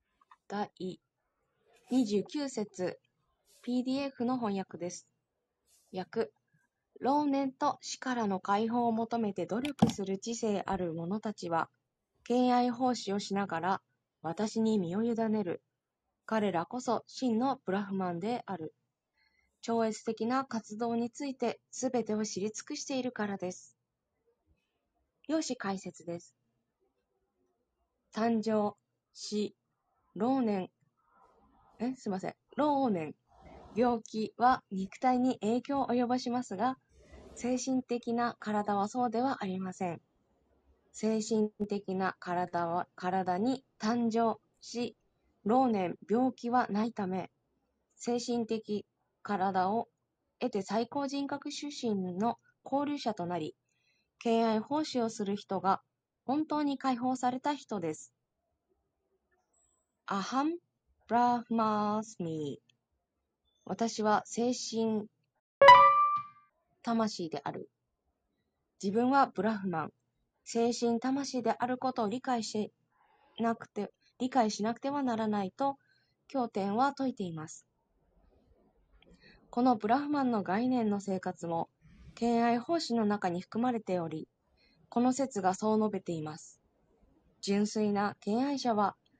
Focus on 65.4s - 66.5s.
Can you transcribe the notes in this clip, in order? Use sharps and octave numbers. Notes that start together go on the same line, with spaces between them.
C#5
B5
D6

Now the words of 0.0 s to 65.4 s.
第 29節 PDF の翻訳です 訳。老年と死からの解放を求めて努力する知性ある者たちは、敬愛奉仕をしながら、私に身を委ねる。彼らこそ真のブラフマンである。超越的な活動について全てを知り尽くしているからです。用紙解説です。誕生、死、老年、え、すいません。老年、病気は肉体に影響を及ぼしますが、精神的な体はそうではありません。精神的な体は、体に誕生、死、老年、病気はないため、精神的体を得て最高人格出身の交流者となり、敬愛奉仕をする人が本当に解放された人です。アハン・ブラフマースミー。私は精神